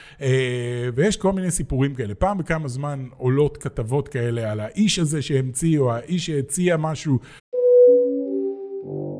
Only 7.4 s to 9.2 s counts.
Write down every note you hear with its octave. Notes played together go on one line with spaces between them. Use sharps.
B4
C#4
G4
G1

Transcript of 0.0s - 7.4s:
אה, ויש כל מיני סיפורים כאלה. פעם בכמה זמן עולות כתבות כאלה על האיש הזה שהמציא, או האיש שהציע משהו,